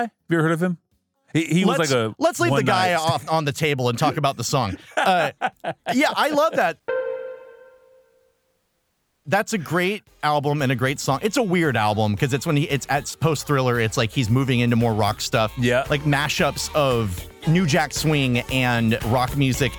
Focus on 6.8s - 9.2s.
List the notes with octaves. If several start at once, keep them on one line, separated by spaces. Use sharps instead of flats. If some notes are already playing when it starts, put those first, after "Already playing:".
A#4 C5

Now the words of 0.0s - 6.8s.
Have you ever heard of him? He, he was like a. let's leave the guy night- off on the table and talk about the song. Uh, yeah, I love that.